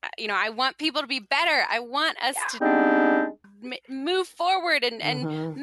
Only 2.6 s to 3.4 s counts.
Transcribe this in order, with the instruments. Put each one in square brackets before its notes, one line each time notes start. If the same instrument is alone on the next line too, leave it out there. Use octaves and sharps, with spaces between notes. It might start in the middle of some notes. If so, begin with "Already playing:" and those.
[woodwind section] G3 G#3 B3 C4 D4 D#4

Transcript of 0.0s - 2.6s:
you know, I want people to be better. I want us yeah.